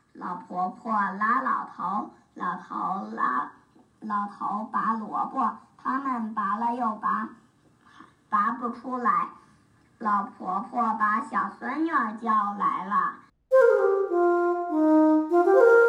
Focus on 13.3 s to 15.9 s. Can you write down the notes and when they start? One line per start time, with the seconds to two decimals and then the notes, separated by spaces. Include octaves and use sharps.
13.52 C5
13.61 A#4
13.70 G#4
13.79 G4
14.09 F4
14.70 D#4
15.30 F4
15.45 G4
15.55 C5
15.60 A#4